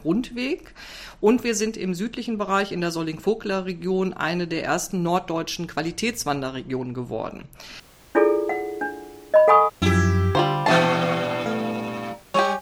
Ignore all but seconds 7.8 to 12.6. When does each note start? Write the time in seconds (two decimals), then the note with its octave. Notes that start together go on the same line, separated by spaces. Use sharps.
8.15 D4 E4 F4 G#4 A4 D5
8.49 F#5
8.81 D4
9.34 D#5 B5
9.48 A4 F#5 G#5 B5 C#6 D#6
9.82 F#2 F3 E4 G4
10.35 D3 G3 F4 C5
10.66 G2 A#2 E3 G4 E5 A5 C7
11.46 A3 F5
12.34 G3 G4 C#5 G#5